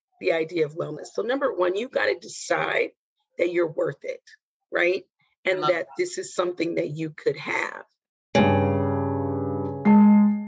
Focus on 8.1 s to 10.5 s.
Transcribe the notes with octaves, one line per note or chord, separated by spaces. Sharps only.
G2 C#3 G3
G#3 A5 C7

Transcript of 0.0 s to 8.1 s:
the idea of wellness. So, number one, you've got to decide that you're worth it, right? And that, that, this is something that you could have.